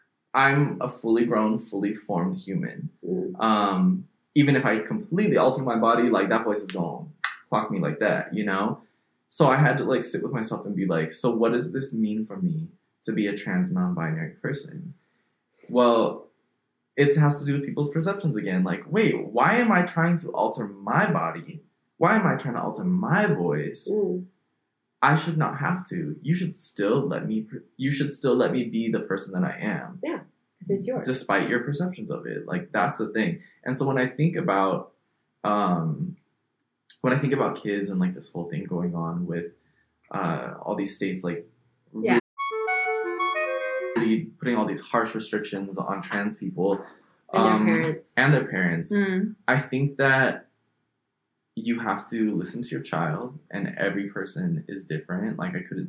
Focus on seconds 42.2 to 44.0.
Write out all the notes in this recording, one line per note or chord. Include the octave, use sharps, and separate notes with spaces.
C#6
A4
F#5
A4
F4
C#6
D#5
C5
C5
F#4